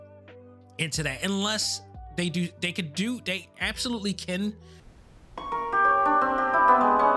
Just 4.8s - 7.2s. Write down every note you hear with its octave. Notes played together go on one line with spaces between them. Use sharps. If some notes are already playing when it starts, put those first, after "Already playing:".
C#6
A#4
G4
C#5
D4
C4
G4
E4
B3
G#3
C#4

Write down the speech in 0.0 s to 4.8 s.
into that unless they do they could do they absolutely can